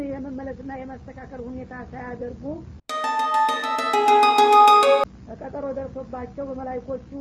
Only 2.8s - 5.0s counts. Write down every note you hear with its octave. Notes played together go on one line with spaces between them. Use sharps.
D#5
A5
D#5
A5
D#5
E5
E5
G#4
G#4
D#6
G#4
D#6
D#6
C#5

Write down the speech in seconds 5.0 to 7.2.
ቀጠሮ ደርሶባቸው በመላይኮቹ